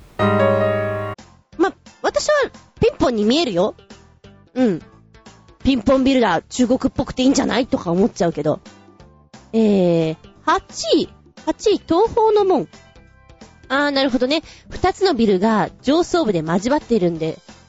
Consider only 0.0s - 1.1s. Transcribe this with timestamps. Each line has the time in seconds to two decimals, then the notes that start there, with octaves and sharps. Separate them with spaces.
0.19 G#2 G3 D#5
0.39 C#5
0.60 D#5